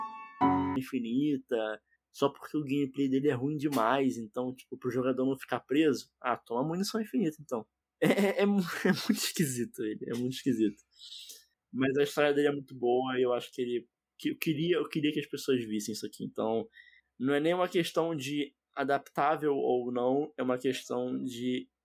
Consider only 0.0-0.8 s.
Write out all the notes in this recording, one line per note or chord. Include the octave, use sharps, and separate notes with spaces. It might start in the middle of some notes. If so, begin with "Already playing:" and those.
Already playing: A5 C#6
F#2 C#3 F#3 F#5 B5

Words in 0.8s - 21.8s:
infinita, só porque o gameplay dele é ruim demais. Então, tipo, pro jogador não ficar preso, ah, toma munição infinita, então. É, é, é, é muito esquisito ele, é muito esquisito. Mas a história dele é muito boa e eu acho que ele. Que eu, queria, eu queria que as pessoas vissem isso aqui. Então, não é nem uma questão de adaptável ou não, é uma questão de